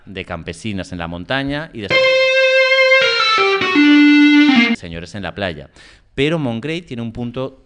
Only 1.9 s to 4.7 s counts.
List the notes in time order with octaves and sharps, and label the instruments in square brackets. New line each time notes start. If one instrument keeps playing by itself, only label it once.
[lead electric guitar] C5
A#4
A4
G4
F#4
D4
C4
A#3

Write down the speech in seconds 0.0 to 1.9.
de campesinas en la montaña y de